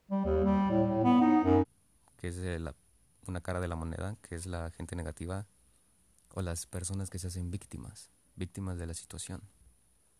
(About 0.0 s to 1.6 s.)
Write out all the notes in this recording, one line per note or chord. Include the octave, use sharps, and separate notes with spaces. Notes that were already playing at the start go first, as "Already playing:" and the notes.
G3
D#2
G3
A2
A2
B3
D#4
F#2